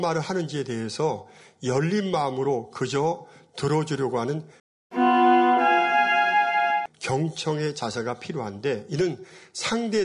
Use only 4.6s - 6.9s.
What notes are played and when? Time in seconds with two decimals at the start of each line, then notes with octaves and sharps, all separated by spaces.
4.94 B3 F4
5.61 F5 G#5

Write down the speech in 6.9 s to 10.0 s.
경청의 자세가 필요한데 이는 상대에